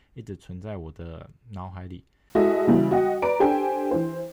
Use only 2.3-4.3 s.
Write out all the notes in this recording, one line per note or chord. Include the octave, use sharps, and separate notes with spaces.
G#3 E4 F#4 A4 D#5 E5
C#3 E3 G3 E4 F#4
F#4 D#5 F#5 G5
B4 D5 A#5 D7
D4 G4 A4 C5 G5 G#5
E3 C5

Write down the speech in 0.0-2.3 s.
一直存在我的脑海里。